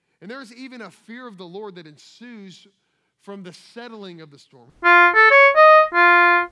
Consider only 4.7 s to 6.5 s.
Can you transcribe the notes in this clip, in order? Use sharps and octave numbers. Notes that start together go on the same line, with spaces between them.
F4
A4
C#5
D#5
F4